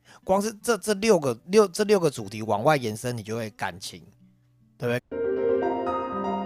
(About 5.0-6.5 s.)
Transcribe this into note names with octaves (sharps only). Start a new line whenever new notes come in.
C4 A#4
G4
C4 A#4
G4 C5
F4 F5 A#5
C4 A#5 D#6
G3
F5 A#5